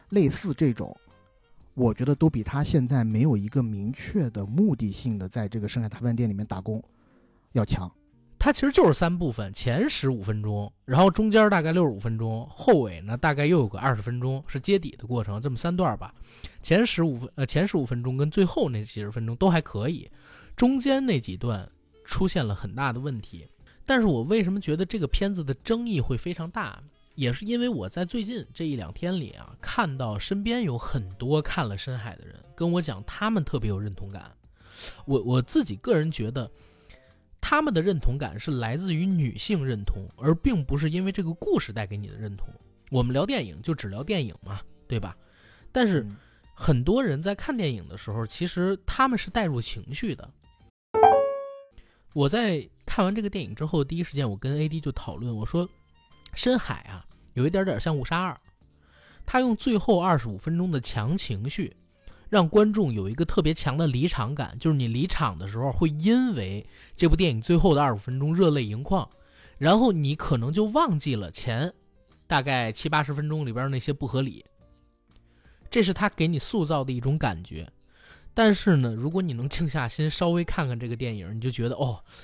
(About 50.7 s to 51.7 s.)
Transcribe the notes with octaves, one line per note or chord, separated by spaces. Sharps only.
A4
G5
C#5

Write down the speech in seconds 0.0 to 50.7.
类似这种，我觉得都比他现在没有一个明确的目的性的在这个上海大饭店里面打工要强。它其实就是三部分，前十五分钟，然后中间大概六十五分钟，后尾呢大概又有个二十分钟是接底的过程，这么三段吧。前十五分呃前十五分钟跟最后那几十分钟都还可以，中间那几段出现了很大的问题。但是我为什么觉得这个片子的争议会非常大，也是因为我在最近这一两天里啊，看到身边有很多看了《深海》的人跟我讲，他们特别有认同感。我我自己个人觉得。他们的认同感是来自于女性认同，而并不是因为这个故事带给你的认同。我们聊电影就只聊电影嘛，对吧？但是很多人在看电影的时候，其实他们是带入情绪的。